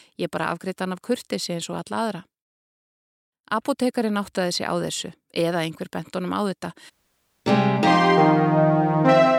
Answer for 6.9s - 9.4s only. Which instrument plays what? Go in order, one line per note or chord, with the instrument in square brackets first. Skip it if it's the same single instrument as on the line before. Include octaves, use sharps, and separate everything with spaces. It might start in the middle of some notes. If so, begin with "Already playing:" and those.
[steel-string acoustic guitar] C3 G3 G#3
[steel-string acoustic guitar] F2 D#4 D#5 [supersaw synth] G4 C6
[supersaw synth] D#3
C4 E5